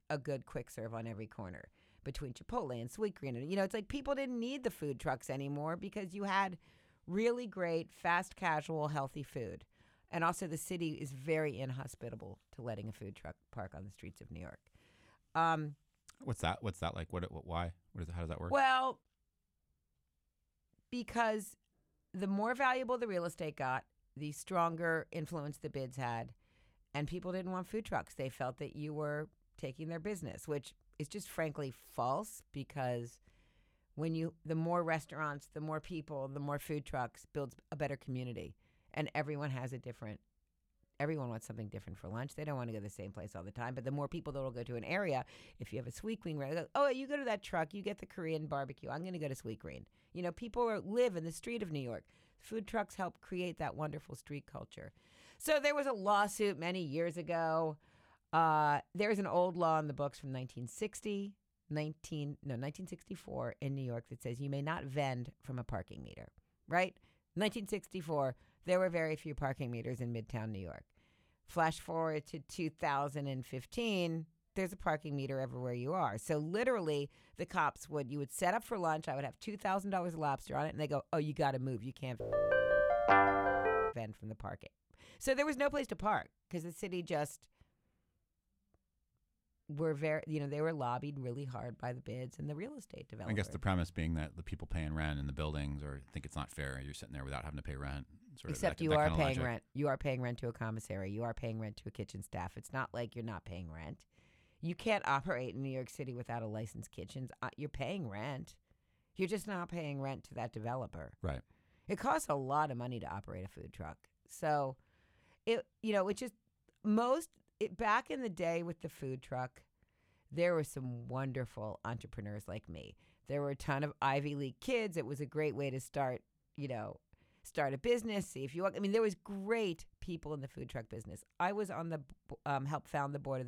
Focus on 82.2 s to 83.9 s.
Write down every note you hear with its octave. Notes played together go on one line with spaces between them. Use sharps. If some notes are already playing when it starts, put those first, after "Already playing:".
Already playing: A1
D5
C5
D5
F5
G2 G3 D4
F5
C5
A4